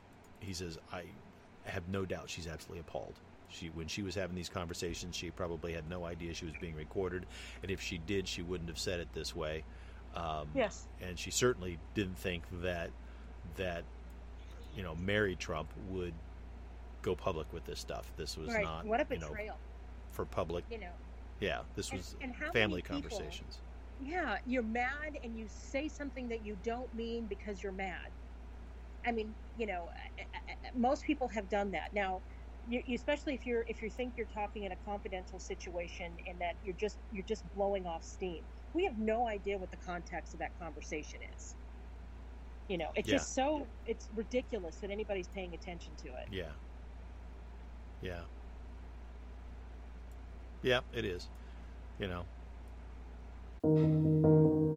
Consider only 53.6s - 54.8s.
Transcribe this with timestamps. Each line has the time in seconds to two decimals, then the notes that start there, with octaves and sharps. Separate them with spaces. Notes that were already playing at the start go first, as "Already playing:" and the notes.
53.64 D#3
53.83 D#3
54.05 D#3
54.24 D#3
54.45 D#3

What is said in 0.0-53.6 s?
he says i have no doubt she's absolutely appalled she when she was having these conversations she probably had no idea she was being recorded and if she did she wouldn't have said it this way um, Yes. and she certainly didn't think that that you know Mary Trump would go public with this stuff this was right. not what a you know betrayal. for public You know. yeah this was and how family people- conversations Yeah, you're mad and you say something that you don't mean because you're mad. I mean, you know, most people have done that. Now, you, especially if you're if you think you're talking in a confidential situation and that you're just you're just blowing off steam. We have no idea what the context of that conversation is. You know, it's Yeah. just so it's ridiculous that anybody's paying attention to it. Yeah. Yeah. Yeah, it is. You know.